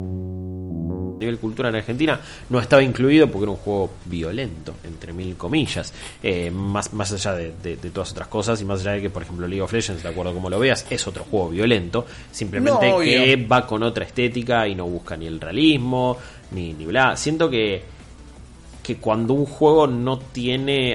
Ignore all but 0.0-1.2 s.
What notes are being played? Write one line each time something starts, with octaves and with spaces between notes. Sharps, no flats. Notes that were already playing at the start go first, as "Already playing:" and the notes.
Already playing: F#2
E2
F#2